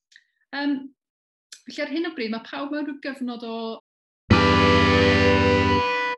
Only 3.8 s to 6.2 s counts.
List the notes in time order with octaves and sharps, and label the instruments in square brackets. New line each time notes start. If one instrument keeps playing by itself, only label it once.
[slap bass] E2 G2 [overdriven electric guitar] B4 D5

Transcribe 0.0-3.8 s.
Um, Felly ar hyn o bryd mae pawb mewn rhyw gyfnod o